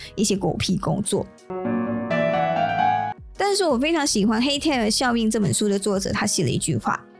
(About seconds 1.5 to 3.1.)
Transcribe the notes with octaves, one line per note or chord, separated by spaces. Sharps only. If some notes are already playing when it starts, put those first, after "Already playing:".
Already playing: F#3
A#2
A#2
E3 D5 E5
E3 E5 F#5
A2 F5 G5
G5
A2 F#5 G#5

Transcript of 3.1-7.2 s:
但是我非常喜欢《黑天鹅效应》这本书的作者，他写了一句话，